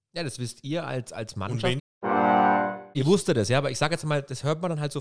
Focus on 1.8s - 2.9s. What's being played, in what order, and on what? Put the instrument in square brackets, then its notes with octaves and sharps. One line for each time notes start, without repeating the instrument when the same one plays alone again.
[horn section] G2 A#2 G3 C5 F#5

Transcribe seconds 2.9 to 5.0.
Ihr wusstet das, ja, aber ich sage jetzt mal, das hört man dann halt so